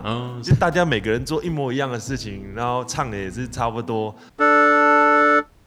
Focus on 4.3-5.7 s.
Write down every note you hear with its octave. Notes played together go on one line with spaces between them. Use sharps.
D4 A4